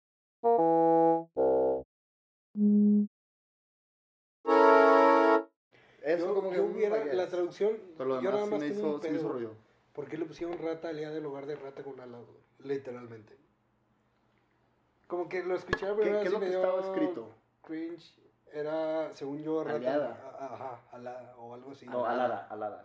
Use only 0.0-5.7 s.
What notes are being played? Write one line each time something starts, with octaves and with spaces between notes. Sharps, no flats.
A#3
E3
C2
G#3
C#4 E4 A4 A#4 C#5 A#5